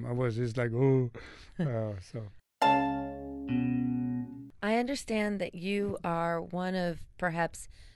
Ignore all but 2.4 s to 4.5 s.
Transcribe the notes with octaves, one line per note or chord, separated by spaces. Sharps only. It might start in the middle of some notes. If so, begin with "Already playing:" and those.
C#2 G#3 C#4 F5 A5
B2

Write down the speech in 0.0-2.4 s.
I was just like, oh, so.